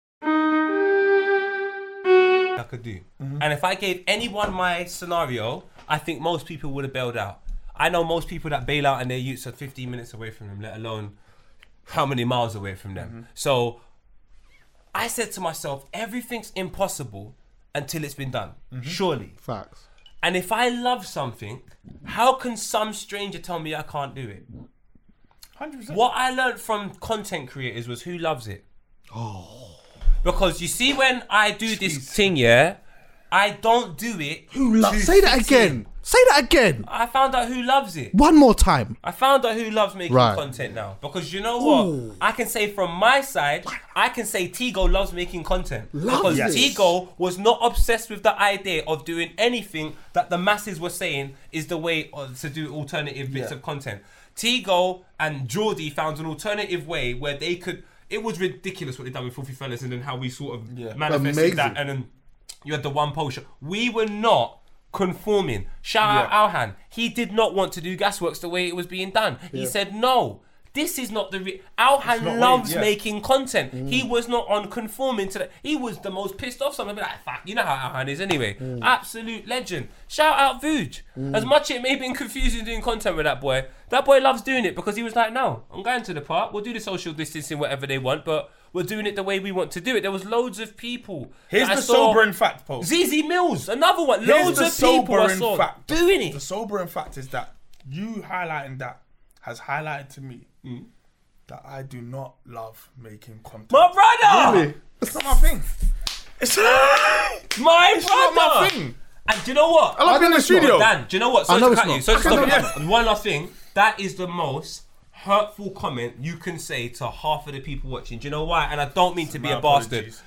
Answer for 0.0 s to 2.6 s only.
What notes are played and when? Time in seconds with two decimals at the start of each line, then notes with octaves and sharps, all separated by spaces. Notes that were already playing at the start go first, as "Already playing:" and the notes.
0.23 D#4
0.69 G4
2.06 F#4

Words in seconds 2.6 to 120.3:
I could do. Mm-hmm. And if I gave anyone my scenario, I think most people would have bailed out. I know most people that bail out and their youths are 15 minutes away from them, let alone how many miles away from them. Mm-hmm. So I said to myself, everything's impossible until it's been done. Mm-hmm. Surely. Facts. And if I love something, how can some stranger tell me I can't do it? Hundred percent. What I learned from content creators was who loves it. Oh. Because you see, when I do this thing, yeah, I don't do it. Who lo- to Say that fit again. Say that again. I found out who loves it. One more time. I found out who loves making Right. content now. Because you know what? I can say from my side, I can say Tigo loves making content. Loves because it. Tigo was not obsessed with the idea of doing anything that the masses were saying is the way of, to do alternative bits of content. Tigo and Geordie found an alternative way where they could. It was ridiculous what they done with Filthy Fellas and then how we sort of manifested Amazing. that and then you had the one poster. We were not conforming. Shout out Alhan. He did not want to do gasworks the way it was being done. He said no. This is not the re- Alhan not loves yeah. making content. He mm. was not on conforming to that. He was the most pissed off. Something like, fuck, you know how Alhan is anyway. Mm. Absolute legend. Shout out Vuj. Mm. As much it may have been confusing doing content with that boy, that boy loves doing it because he was like, no, I'm going to the park. We'll do the social distancing, whatever they want, but we're doing it the way we want to do it. There was loads of people. Here's the sobering fact, Paul. ZZ Mills, another one. Here's Loads of people I sobering saw fact. doing it. The sobering fact is that you highlighting that has highlighted to me mm. that I do not love making content. My brother, It's not my thing. It's, my it's brother. not my thing. And do you know what? I love being in the studio. Dan, do you know what? Sorry I know to it's cut not. you. Sorry to I know, stop you. yeah. And One last thing. That is the most hurtful comment you can say to half of the people watching. Do you know why? And I don't mean to be My a bastard.